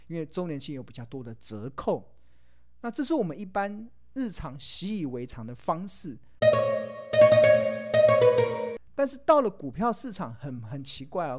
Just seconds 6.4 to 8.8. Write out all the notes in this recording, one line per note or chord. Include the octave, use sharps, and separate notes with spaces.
D#5
C#5
D#5
C#5
D#5
C#5
D#5
C#5
B4
A#4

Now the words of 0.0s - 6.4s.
因为周年庆有比较多的折扣。那这是我们一般日常习以为常的方式。